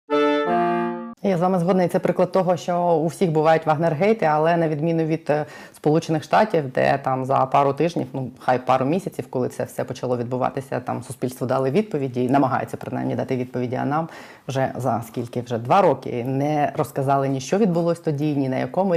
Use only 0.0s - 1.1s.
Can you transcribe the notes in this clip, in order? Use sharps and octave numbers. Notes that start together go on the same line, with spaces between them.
D4 A4
F3 A#3